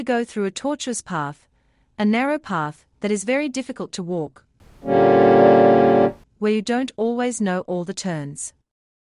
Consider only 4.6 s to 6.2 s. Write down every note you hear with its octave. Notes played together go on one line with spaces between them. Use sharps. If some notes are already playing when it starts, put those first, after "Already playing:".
A#2 D3 G3 A#3 C#4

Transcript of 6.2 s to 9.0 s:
where you don't always know all the turns.